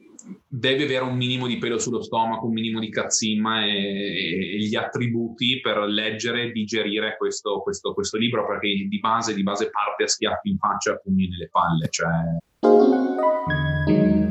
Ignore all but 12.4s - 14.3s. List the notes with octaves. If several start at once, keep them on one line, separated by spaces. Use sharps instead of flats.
A#3 D#4 F#4 G#4 C5 F5
C4 C#4 F#4
F#5
D#5 B5
E2 D3 G#6
E2 D#3 F#3 G#3 D#4